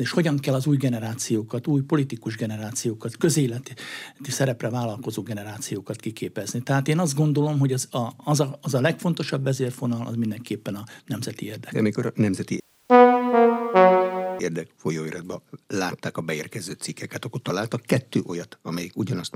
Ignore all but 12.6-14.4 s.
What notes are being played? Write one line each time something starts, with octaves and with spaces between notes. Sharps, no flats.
B3
A#3
F#3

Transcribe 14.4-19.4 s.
érdek folyóiratban látták a beérkező cikkeket, akkor találtak kettő olyat, amelyik ugyanazt